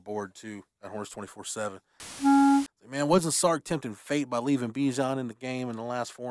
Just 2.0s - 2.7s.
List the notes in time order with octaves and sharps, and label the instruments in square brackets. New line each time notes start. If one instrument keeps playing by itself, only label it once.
[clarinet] C#4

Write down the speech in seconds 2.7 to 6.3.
Man, wasn't Sark tempting fate by leaving Bijan in the game in the last four